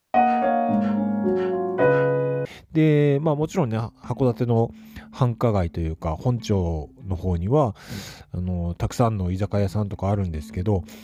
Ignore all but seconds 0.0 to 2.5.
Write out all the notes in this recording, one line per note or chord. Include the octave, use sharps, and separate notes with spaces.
A#3 D#5 F#5
A#3 C#5 F5
G#2
C#4
F#3
F4
C#3 B4 D#5